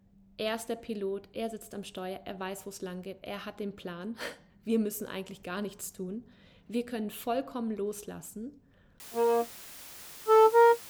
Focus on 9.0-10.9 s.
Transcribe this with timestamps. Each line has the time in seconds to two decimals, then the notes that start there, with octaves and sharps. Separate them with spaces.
9.14 A#3
10.28 A4
10.54 A#4